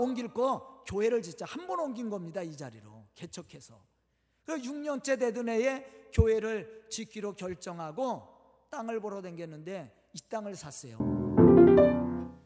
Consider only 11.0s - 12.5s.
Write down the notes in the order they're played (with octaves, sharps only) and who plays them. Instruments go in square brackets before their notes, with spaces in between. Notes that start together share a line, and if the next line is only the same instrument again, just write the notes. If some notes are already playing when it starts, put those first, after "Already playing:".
Already playing: [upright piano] E1 D2 D3
E2 C#3 F3 A4
G4
F4
G4
D5